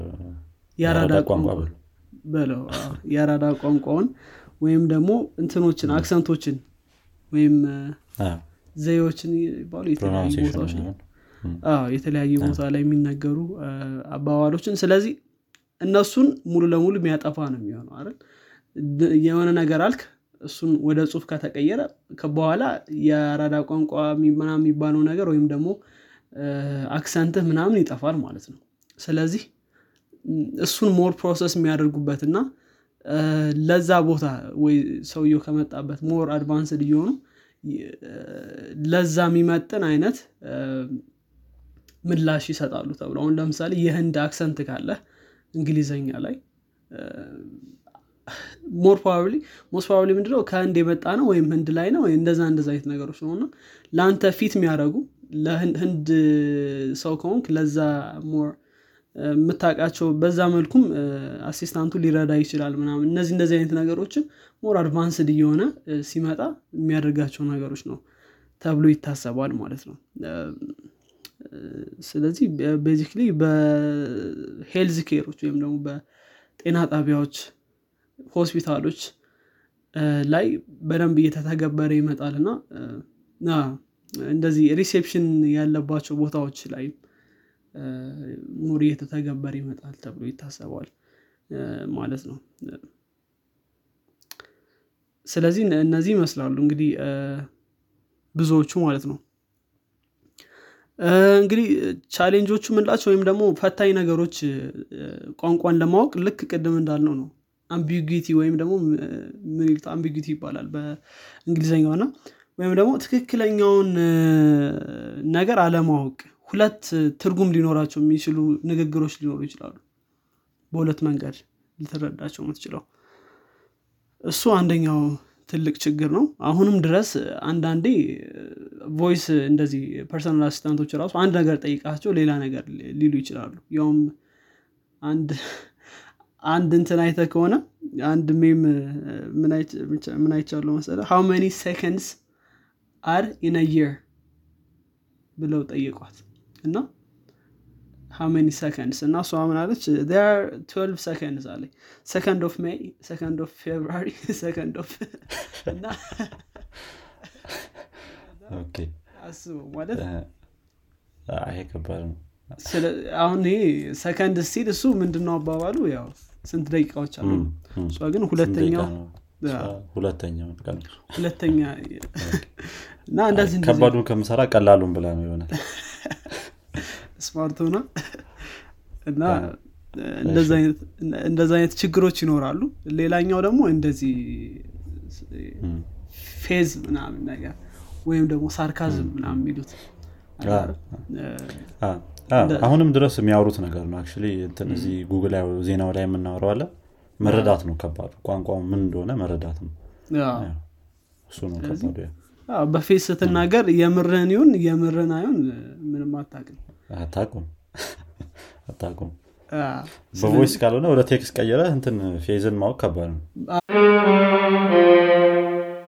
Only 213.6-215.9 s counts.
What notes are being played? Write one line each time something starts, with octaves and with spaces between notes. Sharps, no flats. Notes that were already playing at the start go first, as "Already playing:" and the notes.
G#3
G3
F3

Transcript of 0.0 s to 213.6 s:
ቋንቋ ቋንቋ በለው የአራዳ ቋንቋውን ወይም ደግሞ እንትኖችን accent ኦችን ወይም ዘዬዎችን ይባሉ የተለያዩ ቦታዎች የተለያየ ቦታ ላይ የሚነገሩ አባባሎችን። ስለዚህ እነሱን ሙሉ ለሙሉ የሚያጠፋ ነው የሚሆነው አይደል? የሆነ ነገር አልክ እሱን ወደ ጽሁፍ ከተቀየረ በኋላ የአራዳ ቋንቋ ምናምን የሚባለው ነገር ወይም ደግሞ accent ህ ምናምን ይጠፋል ማለት ነው። ስለዚህ እሱን more process የሚያደርጉበት እና ለዛ ቦታ ወይ ሰውየው ከመጣበት more advanced እየሆኑ ለዛ የሚመጥን አይነት ምላሽ ይሰጣሉ ተብሎ። አሁን ለምሳሌ የህንድ accent ካለ እንግሊዘኛ ላይ more probably most probably ምንድነው ከህንድ የመጣ ነው ወይም ህንድ ላይ ነው እንደዛ እንደዛ አይነት ነገሮች ነው። ለአንተ ፊት የሚያደረጉ ለህንድ ሰው ከሆንክ ለዛ more የምታውቃቸው በዛ መልኩም assistant ኡ ሊረዳ ይችላል ምናምን። እነዚህ እንደዚህ አይነት ነገሮችን more advanced እየሆነ ሲመጣ የሚያደርጋቸው ነገሮች ነው ተብሎ ይታሰባል ማለት ነው። ስለዚህ basically በ health care ኦች ወይም ደግሞ በጤና ጣቢያዎች ሆስፒታሎች ላይ በደንብ እየተተገበረ ይመጣል እና እንደዚህ reception ያለባቸው ቦታዎች ላይ more እየተተገበረ ይመጣል ተብሎ ይታሰባል ማለት ነው። ስለዚህ እነዚህ ይመስላሉ እንግዲህ ብዙዎቹ ማለት ነው። እንግዲህ challenge ኦቹ ምንላቸው ወይም ደግሞ ፈታኝ ነገሮች ቋንቋን ለማወቅ ልክ ቅድም እንዳልነው ነው። ambiguity ወይም ደግሞ ምንት ambiguity ይባላል በእንግሊዝኛው ወይም ደግሞ ትክክለኛውን ነገር አለማወቅ ሁለት ትርጉም ሊኖራቸው የሚችሉ ንግግሮች ሊኖሩ ይችላሉ። በሁለት መንገድ ልትረዳቸው የምትችለው። እሱ አንደኛው ትልቅ ችግር ነው። አሁንም ድረስ አንዳንዴ voice እንደዚህ personal assistant ኦች ራሱ አንድ ነገር ጠይቃቸው ሌላ ነገር ሊሉ ይችላሉ። ያውም አንድ አንድ እንትን አይተህ ከሆነ አንድ meme ምን አይቻለሁ መሰለ how many seconds are in ብለው ጠየቋት እና how many seconds እና እሷ ምናለች twelve seconds አለ second of May second of February second of እና አስበው ማለት ይሄ ከባድ ነው። አሁን ይሄ ሰከንድ ሲል እሱ ምንድነው አባባሉ? ያው ስንት ደቂቃዎች አሉ? እሷ ግን ሁለተኛው ሁለተኛው ሁለተኛ እና እንደዚህ ከባዱን ከምሰራ ቀላሉን ብላ ነው ይሆናል smart ሆና እና እንደዚ አይነት ችግሮች ይኖራሉ። ሌላኛው ደግሞ እንደዚህ ፌዝ ምናምን ነገር ወይም ደግሞ sarcasm ምናምን የሚሉት አሁንም ድረስ የሚያወሩት ነገር ነው። አክ እንትን እዚህ ጉግል ዜናው ላይ የምናወረው አለ። መረዳት ነው ከባዱ። ቋንቋ ምን እንደሆነ መረዳት ነው። እሱ ነው ከባዱ በፌዝ ስትናገር የምርህን ይሁን የምርህን አይሁን ምንም አታቅም አታቁም። አታቁም። በ voice ካልሆነ ወደ text ቀየረ እንትን ፌዝን ማወቅ ከባድ ነው።